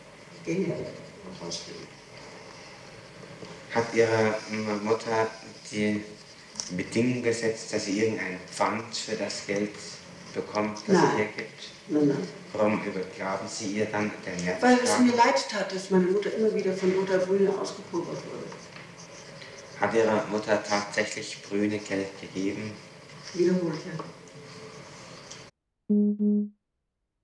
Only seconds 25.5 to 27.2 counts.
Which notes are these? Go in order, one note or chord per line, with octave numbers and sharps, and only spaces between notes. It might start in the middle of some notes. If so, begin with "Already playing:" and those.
G#3
G#3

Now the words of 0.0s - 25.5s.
Genial, Ausflüge. Hat Ihre Mutter die Bedingung gesetzt, dass sie irgendein Pfand für das Geld bekommt, das nein. sie ihr gibt? Nein, nein. Warum übergaben Sie ihr dann den März? Weil es mir leid tat, dass meine Mutter immer wieder von Lothar Brüne ausgepulvert wurde. Hat Ihre Mutter tatsächlich Brüne Geld gegeben? Wiederholt, ja.